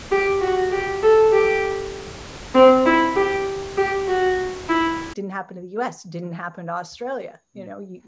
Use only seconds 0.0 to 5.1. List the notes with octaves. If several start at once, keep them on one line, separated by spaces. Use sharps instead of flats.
G4
F#4
G4
A4
G4
C4
E4
G4
G4
F#4
E4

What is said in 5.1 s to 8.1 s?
didn't happen to the US, didn't happen to Australia. You know, you,